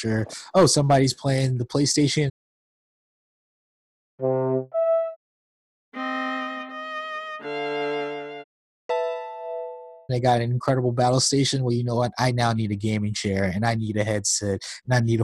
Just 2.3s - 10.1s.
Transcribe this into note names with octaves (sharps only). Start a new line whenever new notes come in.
C3
E5
C4 D#5
D#5
D3 F5
B4 E5 A5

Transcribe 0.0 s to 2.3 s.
Or oh, somebody's playing the PlayStation.